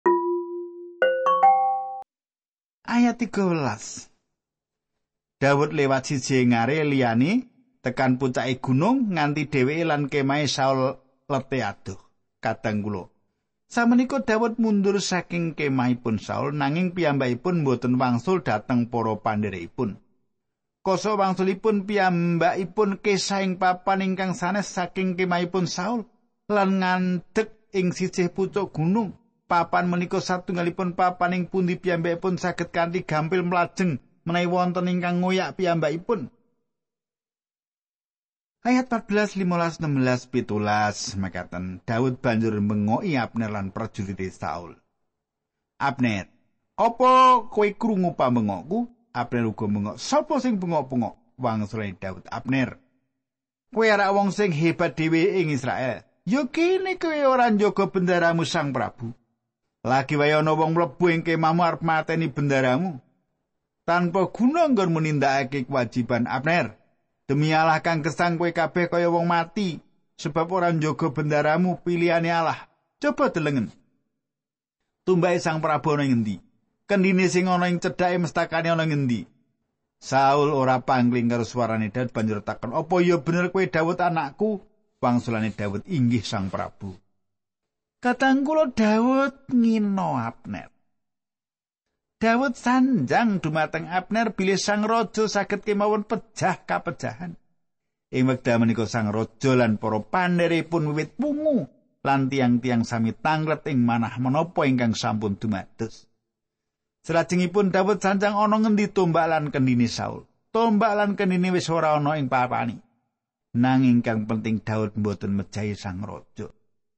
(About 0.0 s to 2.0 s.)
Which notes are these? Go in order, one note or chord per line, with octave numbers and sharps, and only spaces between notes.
F4
C5
C#6
G5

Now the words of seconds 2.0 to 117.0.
Ayat 13. Daud lewat siji ngare liyane tekan puncake gunung nganti dheweke lan kemahe Saul lete aduh. Kadang kula Samenika Daud mundur saking kemahipun Saul nanging piyambakipun mboten wangsul dhateng para pandherekipun. Koso wangsulipun piyambakipun kesah ing papan ingkang sanes saking kemahipun Saul lan ngandhek ing sisih pucuk gunung. Papan menika satunggalipun papan ing pundi piyambakipun saged kanthi gampil mlajeng menawi wonten ingkang ngoyak piyambakipun. Ayat 14, 15, 16, pitulas makaten Daud banjur mengoki Abner lan prajurit Saul. Abner, apa kowe krungu pamengokku? Abner uga bengok. Sapa sing bengok-bengok? Wangsule Daud Abner. Kowe ora wong sing hebat dhewe ing Israel. Yo kene kowe ora njaga bendaramu Sang Prabu. Lagi wae ana wong mlebu ing kemahmu arep mateni bendaramu. Tanpa guna nggon menindakake kewajiban Abner. Demi Allah kang kesang kowe kabeh kaya wong mati. Sebab ora njaga bendaramu pilihane Allah. Coba delengen. Tumbake Sang Prabu ana ngendi? Kendine sing ana ing cedhake mestakane ana ngendi Saul ora pangling karo suarane Daud banjur takon apa ya bener kowe Daud anakku wangsulane Daud inggih Sang Prabu Katanggulo Daud ngino Abner Daud sanjang dumateng Abner bilih sang raja saged kemawon pejah kapejahan. Ing wekdal menika sang raja lan para pandherepun wiwit pungu lan tiang-tiang sami tanglet ing manah menapa ingkang sampun dumados. Salajengipun Daud sanjang ana ngendi tombak lan kendini Saul. Tombak lan kendini wis ora ana ing papani. Nanging kang penting Daud mboten mejahi sang raja.